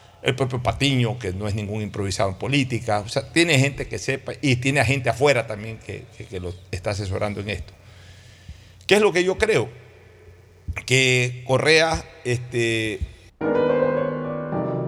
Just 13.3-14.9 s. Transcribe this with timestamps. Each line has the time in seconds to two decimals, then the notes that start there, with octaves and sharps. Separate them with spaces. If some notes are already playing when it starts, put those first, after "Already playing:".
13.41 D#2 D#3 G#3 B3 D4 A#4
13.55 B4
13.69 C5
13.79 B4
13.82 C5
13.97 C#5
14.25 D5
14.52 F2 C3 D#3 F#3 D5